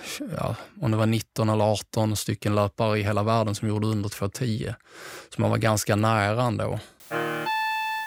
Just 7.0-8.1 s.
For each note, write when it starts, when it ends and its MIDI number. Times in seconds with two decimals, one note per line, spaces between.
7.11 7.43 46
7.11 7.43 51
7.46 8.05 81